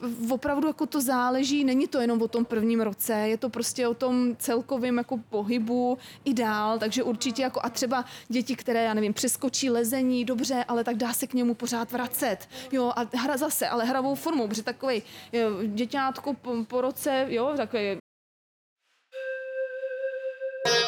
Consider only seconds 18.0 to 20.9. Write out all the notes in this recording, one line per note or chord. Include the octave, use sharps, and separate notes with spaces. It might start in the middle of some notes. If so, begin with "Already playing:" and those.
C5
A#3 G#4